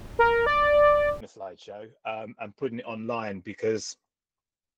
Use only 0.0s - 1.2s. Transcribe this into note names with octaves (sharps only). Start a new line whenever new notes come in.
A#4
D5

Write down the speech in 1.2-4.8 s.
the slideshow um, and putting it online because